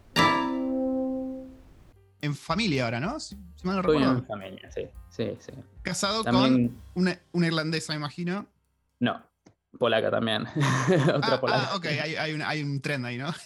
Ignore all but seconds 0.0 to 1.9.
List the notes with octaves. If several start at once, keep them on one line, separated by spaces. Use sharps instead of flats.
C4 E4 D5 A#5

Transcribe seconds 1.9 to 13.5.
en familia ahora, ¿no? Si, si mal no Estoy recuerdo. en familia, sí. Sí, sí. Casado También. con una, una irlandesa, me imagino. No, polaca también. Otra Ah, polaca. ah, ok, hay, hay un, hay un trend ahí, ¿no?